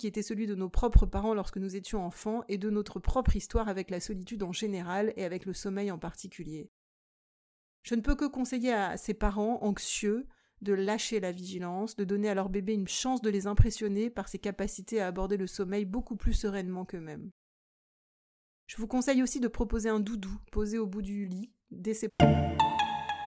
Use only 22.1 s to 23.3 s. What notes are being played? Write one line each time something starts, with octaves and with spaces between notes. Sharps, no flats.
E2 D3 A3 F5
A5
G#5
G#5